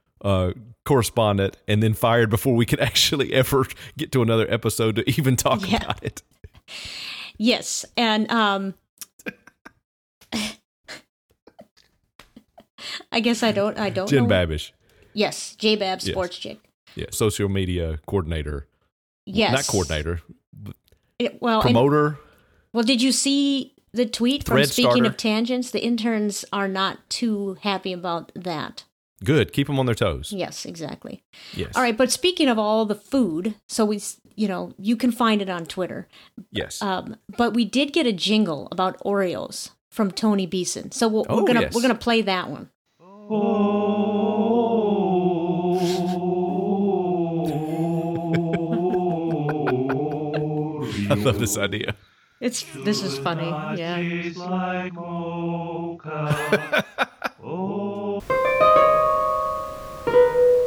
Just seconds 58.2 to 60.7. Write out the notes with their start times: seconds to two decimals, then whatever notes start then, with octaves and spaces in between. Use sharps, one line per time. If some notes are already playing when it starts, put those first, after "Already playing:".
58.30 C5
58.45 D5
58.60 D#5
58.76 C#5
60.07 A#4
60.13 B4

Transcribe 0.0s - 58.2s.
Uh, correspondent and then fired before we could actually ever get to another episode to even talk Yeah. about it. Yes, and um I guess I don't I don't Jen know. Babish, Yes, J Bab Yes. Sports Chick. yeah, social media coordinator, Yes. not coordinator, It- well, and- promoter. well, did you see the tweet from Speaking starter. of Tangents? The interns are not too happy about that. Good, keep them on their toes. Yes, exactly. Yes, All right, but speaking of all the food, so we, you know, you can find it on Twitter. yes. Um, but we did get a jingle about Oreos from Tony Beeson, so we'll, Oh, we're gonna yes. we're gonna play that one. I love this idea. It's this is funny. Yeah.